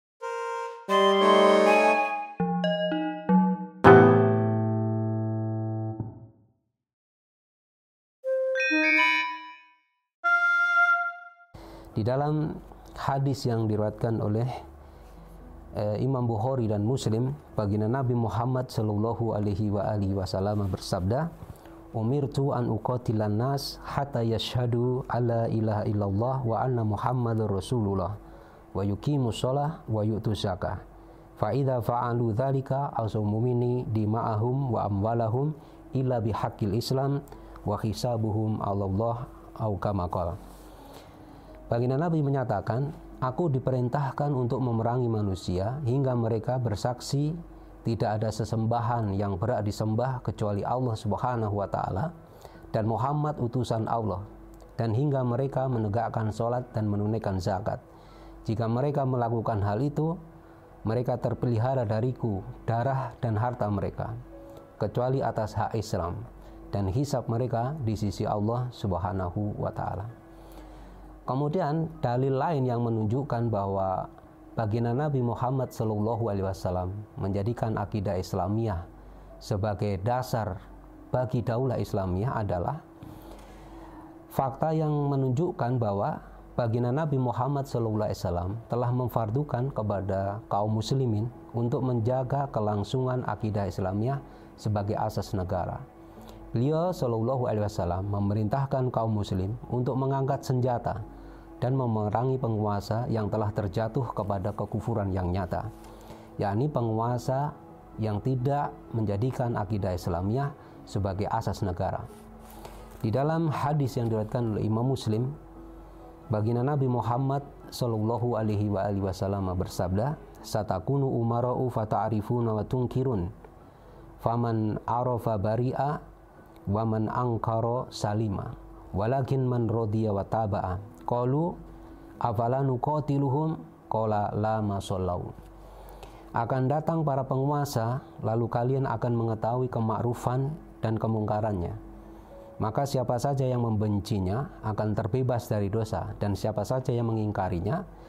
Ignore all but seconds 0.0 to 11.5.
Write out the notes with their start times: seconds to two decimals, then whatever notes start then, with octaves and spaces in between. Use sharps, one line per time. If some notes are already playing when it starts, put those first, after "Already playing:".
0.22 A#4 C5
0.89 G3 D5 D#5 C6
1.20 A3 D#4 C#5
1.65 G#5
2.40 F3
2.64 D#5
2.92 D#4
3.29 F#3
3.84 A2 C3 E3 B3 G4
8.25 C5
8.55 G6 A#6 D#7
8.70 D#4
8.82 G#6 C#7 D7
8.97 B5 A6 F#7
10.25 F5